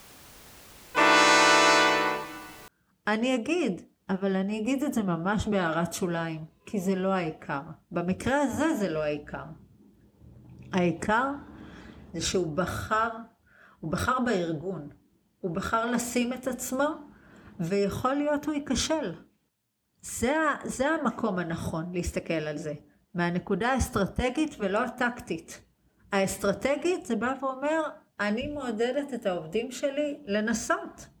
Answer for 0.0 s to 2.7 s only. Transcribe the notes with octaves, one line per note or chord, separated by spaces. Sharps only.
D#3 A3 D4 E4 F#4 B4